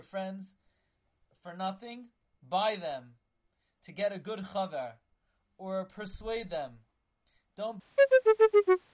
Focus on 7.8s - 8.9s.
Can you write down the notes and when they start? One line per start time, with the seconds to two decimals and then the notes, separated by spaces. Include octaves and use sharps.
7.98 C#5
8.11 C5
8.26 A4
8.40 A4
8.54 G#4
8.67 F#4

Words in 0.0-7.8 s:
friends for nothing, buy them to get a good chaver, or persuade them. Don't